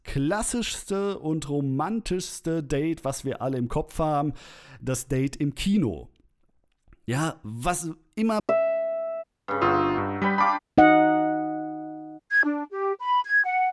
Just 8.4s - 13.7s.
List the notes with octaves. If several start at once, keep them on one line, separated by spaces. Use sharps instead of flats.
E5
G2 C#3
G1 D#4 F4 F#4 E6
G2
G3 B4 G5 B5
D4 F4 G4 B5 D6
D#4 D#5 F#5
G#6
D4
G4
B5
G#6
F#5